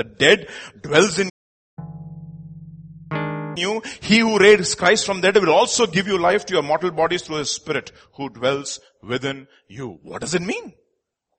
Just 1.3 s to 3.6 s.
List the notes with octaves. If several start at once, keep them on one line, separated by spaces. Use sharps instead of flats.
G1 D3 E3
D#3 G#3 D4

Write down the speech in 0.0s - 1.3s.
dead dwells in